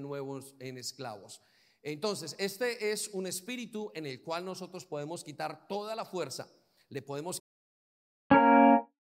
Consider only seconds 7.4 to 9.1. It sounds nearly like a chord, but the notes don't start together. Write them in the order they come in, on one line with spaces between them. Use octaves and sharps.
C#4 A#4 A#3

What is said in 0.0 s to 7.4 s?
nuevo en esclavos. Entonces, este es un espíritu en el cual nosotros podemos quitar toda la fuerza, le podemos